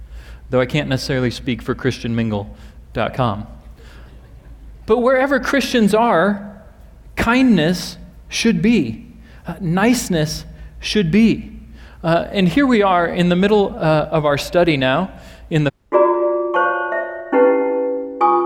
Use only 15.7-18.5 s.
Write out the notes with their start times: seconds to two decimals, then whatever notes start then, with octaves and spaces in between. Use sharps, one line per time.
15.92 F4 F#4 G#4 D5 A#5
16.54 C5 C#5 F5 A5 C#6
16.92 E5
17.32 C#4 E4 G4 B4 F#5 A5
18.21 F4 G#5 C#6 D#6